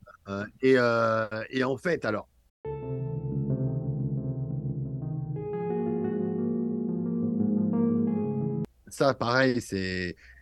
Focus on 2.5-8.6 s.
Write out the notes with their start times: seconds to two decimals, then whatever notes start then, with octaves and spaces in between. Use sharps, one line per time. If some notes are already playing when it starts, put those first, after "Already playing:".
2.65 C#2 A4
2.83 C3
2.99 D#3
3.16 C#2
3.33 C#2
3.50 C3
3.67 D#3
3.83 C#2
4.00 C#2
4.18 C3
4.35 D#3
4.51 C#2
4.69 C#2
4.85 C3
5.02 D#3
5.19 C#2
5.36 G#2 G#4
5.53 F3 G#4
5.70 A#3 F#4
5.86 G#2 F4
6.04 G#2 F#4
6.20 F3
6.38 A#3
6.55 G#2
6.72 G#2
6.88 F3
7.06 A#3
7.23 G#2
7.39 G#2
7.57 F3
7.73 A#3
7.90 G#2
8.07 A3 G#4
8.24 C#3
8.41 E3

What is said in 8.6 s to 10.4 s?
ça, pareil, c'est